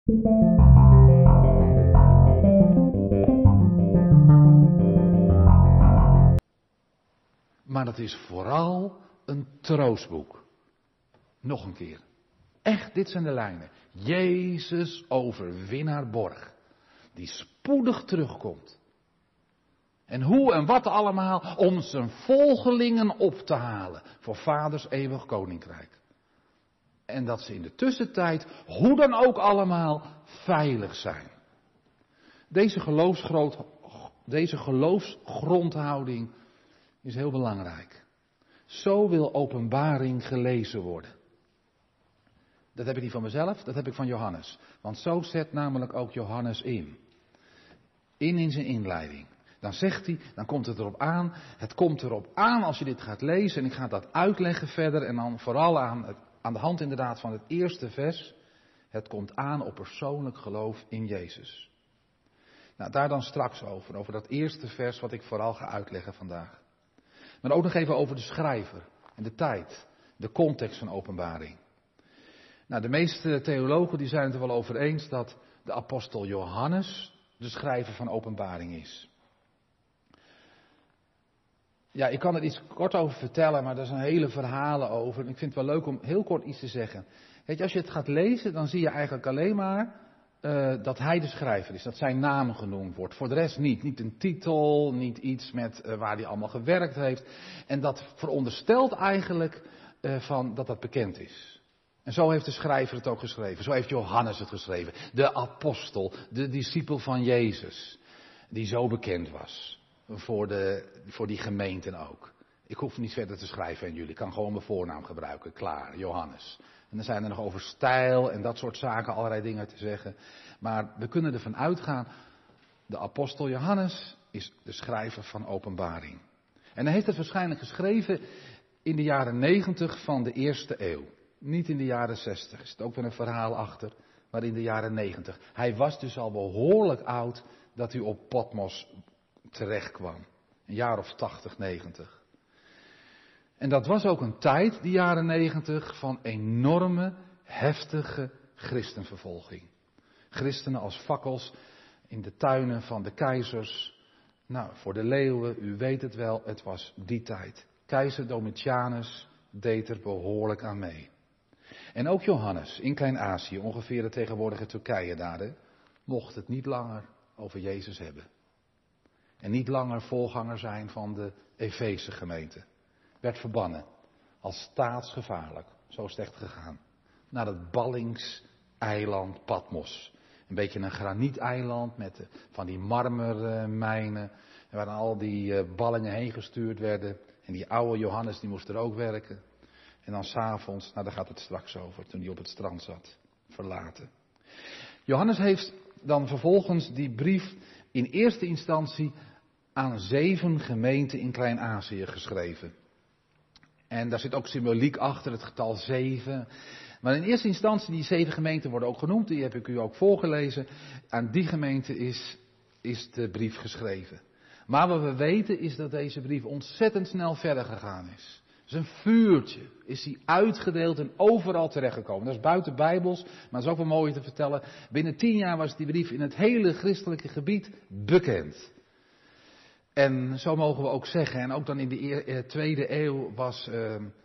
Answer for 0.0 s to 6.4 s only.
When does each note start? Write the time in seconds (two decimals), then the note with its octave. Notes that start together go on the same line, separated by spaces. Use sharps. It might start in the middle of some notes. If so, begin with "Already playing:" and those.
0.08 A3
0.25 A3
0.42 F3
0.58 C2
0.75 C2
0.92 C3
1.08 F3
1.25 F1
1.43 C3
1.60 F2
1.76 F2
1.94 F1
2.10 F2
2.26 C3
2.44 G3
2.60 F3
2.77 C4
2.94 G2
3.11 G2
3.28 C4
3.44 G2
3.60 F3
3.78 G2
3.94 F3
4.11 D3
4.28 D3
4.45 F3
4.62 F3
4.79 G2
4.96 F3
5.13 G2
5.29 F2
5.46 F1
5.63 F2
5.80 F1
5.96 F1
6.14 F2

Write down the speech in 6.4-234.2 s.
Maar dat is vooral een troostboek. Nog een keer. Echt, dit zijn de lijnen. Jezus overwinnaar borg. Die spoedig terugkomt. En hoe en wat allemaal om zijn volgelingen op te halen voor vaders eeuwig koninkrijk. En dat ze in de tussentijd, hoe dan ook allemaal, veilig zijn. Deze, deze geloofsgrondhouding is heel belangrijk. Zo wil openbaring gelezen worden. Dat heb ik niet van mezelf, dat heb ik van Johannes. Want zo zet namelijk ook Johannes in. In in zijn inleiding. Dan zegt hij, dan komt het erop aan. Het komt erop aan als je dit gaat lezen. En ik ga dat uitleggen verder. En dan vooral aan, het, aan de hand inderdaad van het eerste vers. Het komt aan op persoonlijk geloof in Jezus. Nou, daar dan straks over. Over dat eerste vers wat ik vooral ga uitleggen vandaag. Maar ook nog even over de schrijver en de tijd, de context van openbaring. Nou, de meeste theologen die zijn het er wel over eens dat de apostel Johannes de schrijver van openbaring is. Ja, ik kan er iets kort over vertellen, maar er zijn hele verhalen over. Ik vind het wel leuk om heel kort iets te zeggen. Weet je, als je het gaat lezen, dan zie je eigenlijk alleen maar uh, dat hij de schrijver is, dat zijn naam genoemd wordt. Voor de rest niet. Niet een titel, niet iets met uh, waar hij allemaal gewerkt heeft. En dat veronderstelt eigenlijk uh, van dat dat bekend is. En zo heeft de schrijver het ook geschreven. Zo heeft Johannes het geschreven. De apostel, de discipel van Jezus. Die zo bekend was. Voor, de, voor die gemeenten ook. Ik hoef niet verder te schrijven aan jullie. Ik kan gewoon mijn voornaam gebruiken. Klaar, Johannes. En dan zijn er nog over stijl en dat soort zaken allerlei dingen te zeggen. Maar we kunnen ervan uitgaan, de apostel Johannes is de schrijver van openbaring. En hij heeft het waarschijnlijk geschreven in de jaren negentig van de eerste eeuw. Niet in de jaren zestig. Er zit ook weer een verhaal achter. Maar in de jaren negentig. Hij was dus al behoorlijk oud dat hij op Patmos terecht kwam. Een jaar of tachtig, negentig. En dat was ook een tijd, die jaren negentig, van enorme, heftige christenvervolging. Christenen als fakkels in de tuinen van de keizers. Nou, voor de leeuwen, u weet het wel, het was die tijd. Keizer Domitianus deed er behoorlijk aan mee. En ook Johannes in Klein-Azië, ongeveer de tegenwoordige Turkije daar, mocht het niet langer over Jezus hebben. En niet langer voorganger zijn van de Efeze gemeente werd verbannen. Als staatsgevaarlijk. Zo is het echt gegaan. Naar het ballingseiland Patmos. Een beetje een granieteiland met van die marmermijnen. Waar al die eh, ballingen heen gestuurd werden. En die oude Johannes die moest er ook werken. En dan s'avonds, nou daar gaat het straks over, toen hij op het strand zat. Verlaten. Johannes heeft dan vervolgens die brief in eerste instantie aan zeven gemeenten in Klein-Azië geschreven. En daar zit ook symboliek achter, het getal zeven. Maar in eerste instantie, die zeven gemeenten worden ook genoemd, die heb ik u ook voorgelezen. Aan die gemeente is, is de brief geschreven. Maar wat we weten is dat deze brief ontzettend snel verder gegaan is. Dus een vuurtje is die uitgedeeld en overal terechtgekomen. Dat is buiten bijbels, maar dat is ook wel mooi te vertellen. Binnen tien jaar was die brief in het hele christelijke gebied bekend. En zo mogen we ook zeggen, en ook dan in de eh, tweede eeuw was uh,